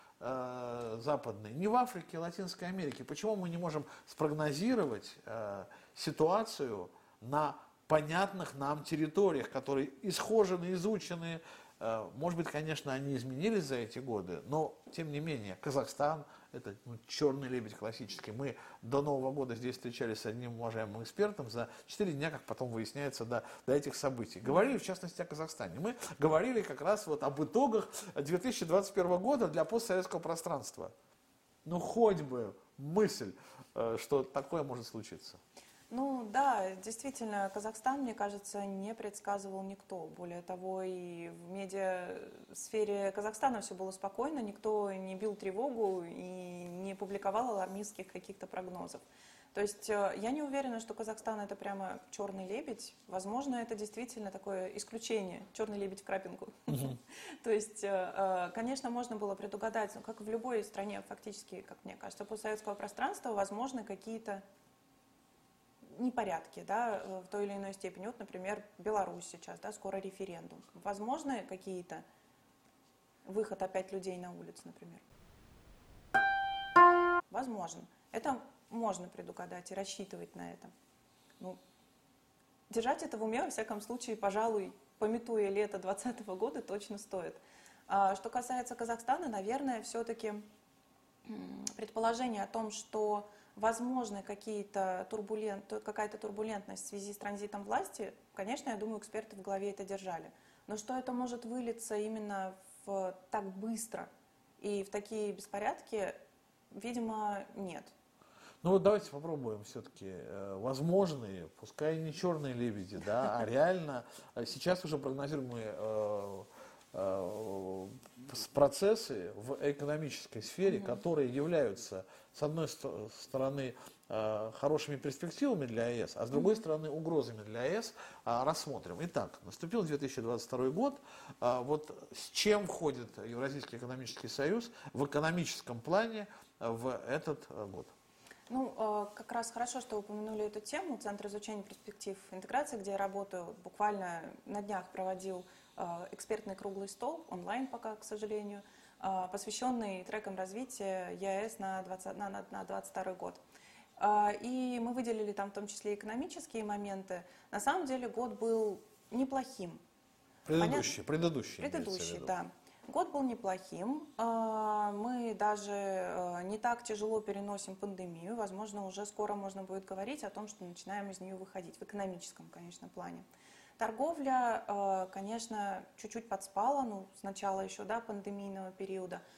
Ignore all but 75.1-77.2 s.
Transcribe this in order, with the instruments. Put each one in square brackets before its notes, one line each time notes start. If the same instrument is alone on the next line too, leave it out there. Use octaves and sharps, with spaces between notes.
[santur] G5
F4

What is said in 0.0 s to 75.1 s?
э, западной, не в Африке, Латинской Америке. Почему мы не можем спрогнозировать э, ситуацию на понятных нам территориях, которые исхожены, изучены. Э, может быть, конечно, они изменились за эти годы, но, тем не менее, Казахстан– это ну, черный лебедь классический. Мы до Нового года здесь встречались с одним уважаемым экспертом за 4 дня, как потом выясняется, до, до этих событий. Говорили, в частности, о Казахстане. Мы говорили как раз вот об итогах 2021 года для постсоветского пространства. Ну, хоть бы мысль, э, что такое может случиться. Ну да, действительно, Казахстан, мне кажется, не предсказывал никто. Более того, и в медиасфере Казахстана все было спокойно, никто не бил тревогу и не публиковал алармистских каких-то прогнозов. То есть э, я не уверена, что Казахстан это прямо черный лебедь. Возможно, это действительно такое исключение, черный лебедь в крапинку. То есть, э, э, конечно, можно было предугадать, как в любой стране фактически, как мне кажется, постсоветского пространства, возможны какие-то непорядки да, э, в той или иной степени. Вот, например, Беларусь сейчас, да, скоро референдум. Возможно какие-то выход опять людей на улицу, например?